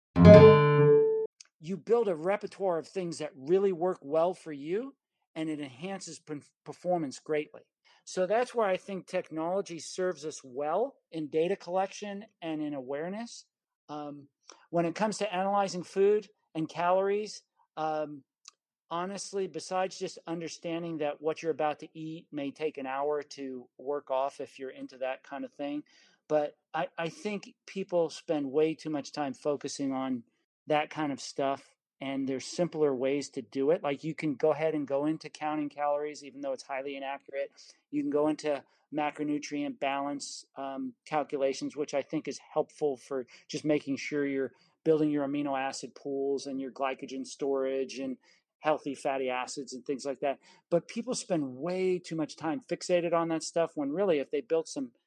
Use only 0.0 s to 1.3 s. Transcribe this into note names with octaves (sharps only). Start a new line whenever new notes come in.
F2
G#3
D3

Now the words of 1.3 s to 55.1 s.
you build a repertoire of things that really work well for you and it enhances performance greatly. So that's where I think technology serves us well in data collection and in awareness. Um, when it comes to analyzing food and calories, um, honestly, besides just understanding that what you're about to eat may take an hour to work off if you're into that kind of thing, but I, I think people spend way too much time focusing on that kind of stuff and there's simpler ways to do it. Like you can go ahead and go into counting calories even though it's highly inaccurate. You can go into macronutrient balance um, calculations which i think is helpful for just making sure you're building your amino acid pools and your glycogen storage and healthy fatty acids and things like that but people spend way too much time fixated on that stuff when really if they built some